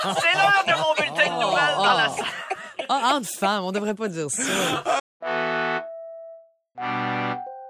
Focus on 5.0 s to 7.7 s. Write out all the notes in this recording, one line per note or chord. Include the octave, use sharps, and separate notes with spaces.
E3 B3 F#4 A4 E5
B2 G3 D4 F#5
F#5
G5
C5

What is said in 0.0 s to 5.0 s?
c'est l'heure de mon bulletin de nouvelles dans la salle. Ah, entre femmes, on devrait pas dire ça.